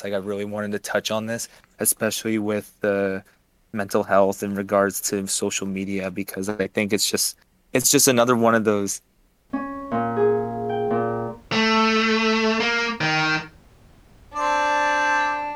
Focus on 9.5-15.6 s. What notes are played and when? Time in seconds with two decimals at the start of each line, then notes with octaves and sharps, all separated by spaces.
9.53 C#4
9.91 A#2
10.17 G#4
10.69 G5
10.90 A#2
11.52 A3
12.60 A#3
13.01 D#3
14.36 C4 D4 D5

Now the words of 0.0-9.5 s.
like I really wanted to touch on this, especially with the mental health in regards to social media, because I think it's just, it's just another one of those.